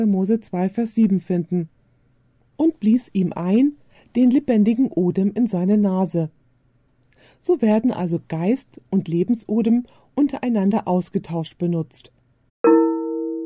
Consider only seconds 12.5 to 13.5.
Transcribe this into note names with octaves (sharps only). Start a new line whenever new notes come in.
E4 A#4